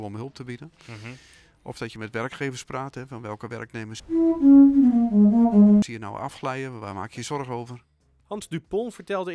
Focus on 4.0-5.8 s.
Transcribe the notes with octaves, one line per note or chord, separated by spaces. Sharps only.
E4
C#4
C#4
B3
A#3
G#3
A#3
G#3
G#3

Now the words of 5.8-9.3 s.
zie je nou afglijden, waar maak je je zorgen over. Hans Dupont vertelde